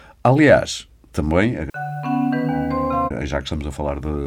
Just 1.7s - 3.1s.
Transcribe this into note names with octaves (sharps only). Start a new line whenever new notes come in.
D3 F#5
B3 C#4 F#5
D#3 B4
D#2
C5 C6
C3 F5 C6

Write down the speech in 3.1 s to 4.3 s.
já que estamos a falar de